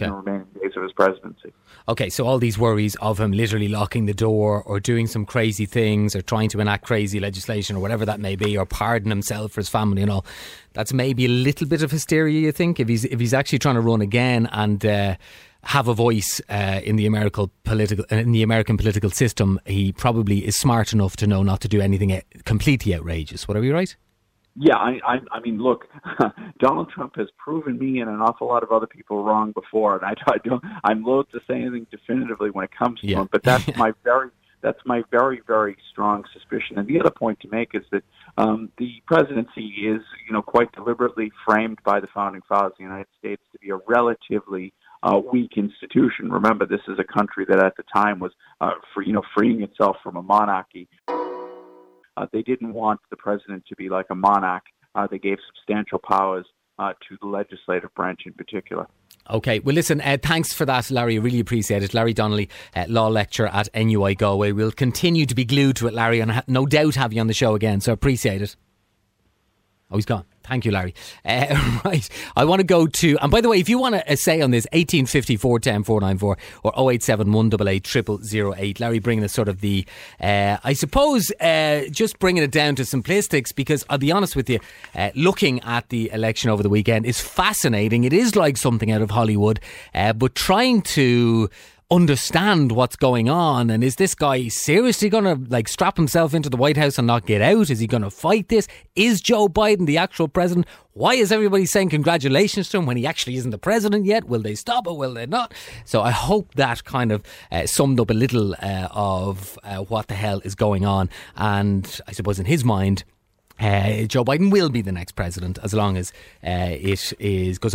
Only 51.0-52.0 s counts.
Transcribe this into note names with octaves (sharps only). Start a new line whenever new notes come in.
F#3 D#4 B4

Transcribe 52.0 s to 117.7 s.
Uh, they didn't want the president to be like a monarch. Uh, they gave substantial powers uh, to the legislative branch in particular. Okay, well, listen, uh, thanks for that, Larry. I really appreciate it. Larry Donnelly, uh, law lecturer at NUI Galway. We'll continue to be glued to it, Larry, and ha- no doubt have you on the show again, so appreciate it. Oh, he's gone. Thank you, Larry. Uh, right. I want to go to, and by the way, if you want to say on this, 1854 10 494 or 087 188 0008, Larry bringing us sort of the, uh, I suppose, uh, just bringing it down to simplistics because I'll be honest with you, uh, looking at the election over the weekend is fascinating. It is like something out of Hollywood, uh, but trying to understand what's going on and is this guy seriously going to like strap himself into the White House and not get out? Is he going to fight this? Is Joe Biden the actual president? Why is everybody saying congratulations to him when he actually isn't the president yet? Will they stop it will they not? So I hope that kind of uh, summed up a little uh, of uh, what the hell is going on. And I suppose in his mind uh, Joe Biden will be the next president as long as uh, it is goes